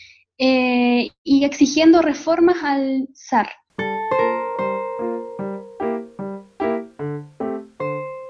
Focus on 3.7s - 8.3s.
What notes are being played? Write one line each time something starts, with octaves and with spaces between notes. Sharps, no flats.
G3 A4
C5
A#3 F4 A#4
G3 C5
A#3 F4
G3
A#3 E4 G4
G3
A#3 E4 G4
D3
A3 C4 G4
D3 C5